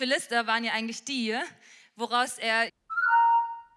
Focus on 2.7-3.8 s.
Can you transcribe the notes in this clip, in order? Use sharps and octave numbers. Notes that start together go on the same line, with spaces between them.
E6
F6
F#6
A#5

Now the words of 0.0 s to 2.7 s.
Philister waren ja eigentlich die, woraus er